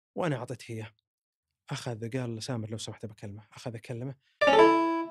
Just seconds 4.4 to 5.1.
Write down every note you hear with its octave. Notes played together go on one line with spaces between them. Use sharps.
D5
C#4
A4
E4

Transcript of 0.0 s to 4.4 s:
وأنا أعطيته إياه. اخذ قال سامر لو سمحت بكلمة. أخذ اكلمه